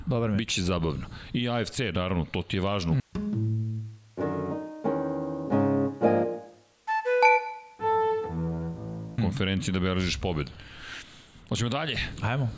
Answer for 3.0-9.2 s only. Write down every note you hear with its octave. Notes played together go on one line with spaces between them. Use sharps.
G#3
A2
F#2 B2 D3 D#3
D#4
E2 D#3 C#4 G5
G#2 C#3 D#4
G#2 F3 A#3 D4 D#5 G#5
A5
B4
A5 D7
A4
E2
A1